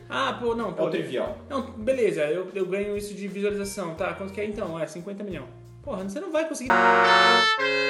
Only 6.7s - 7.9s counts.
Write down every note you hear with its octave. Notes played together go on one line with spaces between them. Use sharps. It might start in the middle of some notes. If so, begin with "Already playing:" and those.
Already playing: A#2 F#3 A#3
A4
C#3 C5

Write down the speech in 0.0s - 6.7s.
Ah, pô, não, É pô. o trivial. Não, beleza, eu, eu ganho isso de visualização, tá? Quanto que é então? É 50 milhões. Porra, você não vai conseguir